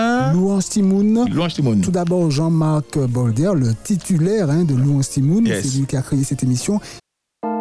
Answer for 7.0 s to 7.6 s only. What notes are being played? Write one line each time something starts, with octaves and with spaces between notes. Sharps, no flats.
A3 D#4 A#4 F5 A5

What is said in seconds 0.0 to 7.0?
Louange Timoun. Louange Timoun. Tout d'abord, Jean-Marc Bolder, le titulaire hein, de Louange Timoun. Yes. C'est lui qui a créé cette émission.